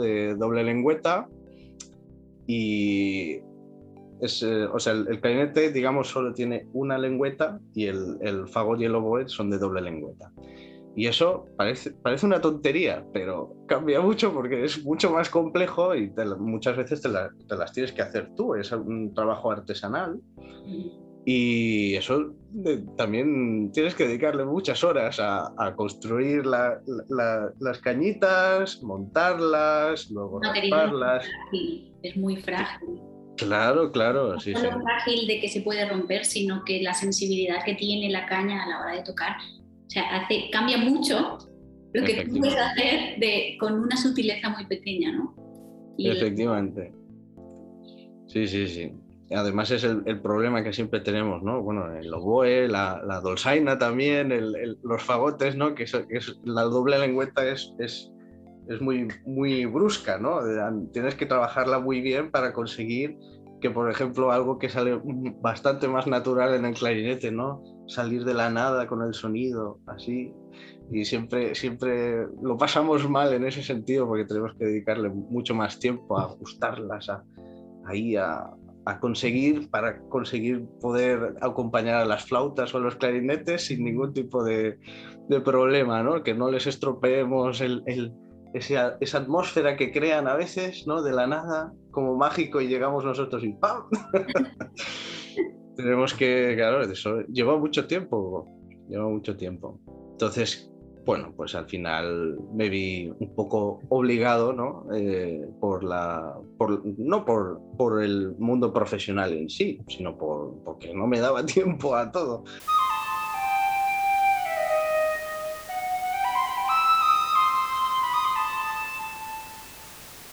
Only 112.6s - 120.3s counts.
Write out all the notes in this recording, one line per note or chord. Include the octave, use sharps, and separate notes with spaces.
D#6
C6
A5
G5
F#5
E5
D#5
D#5
F#5
F#5
G5
B5
C6
B5
G5
E6
D#6
C6
B5
D#6
C6
A5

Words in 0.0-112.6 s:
de doble lengüeta y es, eh, o sea, el, el, clarinete, digamos, solo tiene una lengüeta y el fagot y el oboe son de doble lengüeta. Y eso parece, parece una tontería, pero cambia mucho porque es mucho más complejo y muchas veces te, las tienes que hacer tú. Es un trabajo artesanal. Y eso también tienes que dedicarle muchas horas a, construir las cañitas, montarlas, luego rasparlas. Es muy frágil. Claro, claro, no sí. No solo frágil de que se puede romper, sino que la sensibilidad que tiene la caña a la hora de tocar o sea, hace, cambia mucho lo que tú puedes hacer de, con una sutileza muy pequeña, ¿no? Efectivamente. Sí, sí, sí. Además es el, el, problema que siempre tenemos, ¿no? Bueno, el oboe, la, la dolzaina también, el, los fagotes, ¿no? Que, es, que es, la doble lengüeta es, es, es muy, muy brusca, ¿no? Tienes que trabajarla muy bien para conseguir que, por ejemplo, algo que sale bastante más natural en el clarinete, ¿no? Salir de la nada con el sonido, así. Y siempre, siempre lo pasamos mal en ese sentido porque tenemos que dedicarle mucho más tiempo a ajustarlas, a, ahí a, conseguir, para conseguir poder acompañar a las flautas o a los clarinetes sin ningún tipo de, de problema, ¿no? Que no les estropeemos el, el esa, atmósfera que crean a veces, ¿no? De la nada, como mágico, y llegamos nosotros y ¡pam! Tenemos que, claro, eso lleva mucho tiempo, lleva mucho tiempo. Entonces, bueno, pues al final me vi un poco obligado, ¿no? Eh, por la, por, no por, por el mundo profesional en sí, sino por, porque no me daba tiempo a todo.